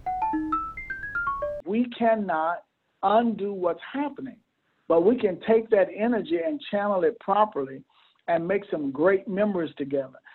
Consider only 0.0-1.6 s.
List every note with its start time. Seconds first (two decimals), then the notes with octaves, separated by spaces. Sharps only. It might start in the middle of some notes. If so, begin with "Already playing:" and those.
0.06 F#5
0.22 A5
0.33 D#4
0.52 E6
0.77 C7
0.90 G6
1.03 G#6
1.15 F6
1.27 C#6
1.42 D5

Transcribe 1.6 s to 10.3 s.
We cannot undo what's happening, but we can take that energy and channel it properly and make some great memories together.